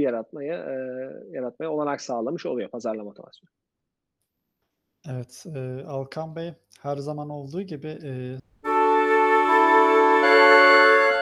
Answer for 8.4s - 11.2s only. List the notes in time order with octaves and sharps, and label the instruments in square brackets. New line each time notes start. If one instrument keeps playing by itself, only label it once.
[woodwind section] D4 F#4 A4
[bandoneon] E4
C#5 F5 F#6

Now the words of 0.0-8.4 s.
yaratmaya e, yaratmaya olanak sağlamış oluyor pazarlama otomasyonu. Evet, e, Alkan Bey her zaman olduğu gibi e,